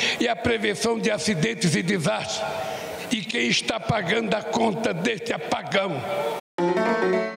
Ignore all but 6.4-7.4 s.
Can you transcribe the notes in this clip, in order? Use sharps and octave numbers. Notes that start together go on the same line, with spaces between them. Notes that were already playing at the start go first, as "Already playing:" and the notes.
F3
F#3
A3
A#3
A3
F#3
A3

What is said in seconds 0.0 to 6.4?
e a prevenção de acidentes e desastres. E quem está pagando a conta deste apagão